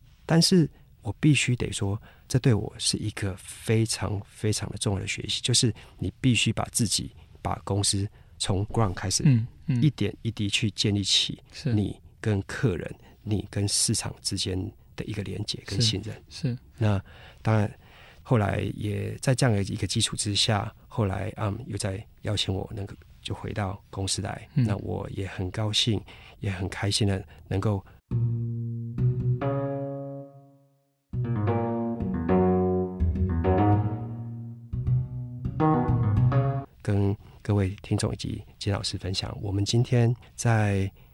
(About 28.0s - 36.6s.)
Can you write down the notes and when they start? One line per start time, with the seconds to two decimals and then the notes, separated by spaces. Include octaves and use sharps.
28.11 A#2
28.98 B2
29.20 B2
29.41 C#3
31.13 B2
31.24 A#2
31.35 G#2
31.47 A#2
32.00 F#2
32.14 E2
32.29 F#2
33.00 E2
33.15 F#2
33.29 E2
33.44 F#2
33.58 G#2
33.72 A#2
34.73 B2
34.87 B2
35.45 C#3
35.60 D#3
35.73 B2
35.88 A#2
36.03 G#2
36.17 B2
36.31 C#3